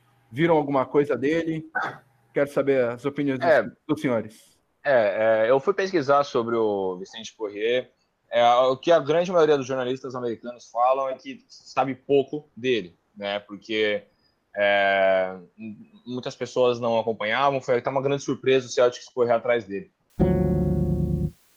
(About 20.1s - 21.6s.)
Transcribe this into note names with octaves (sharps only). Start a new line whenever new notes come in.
G#1 D2 F3 F#3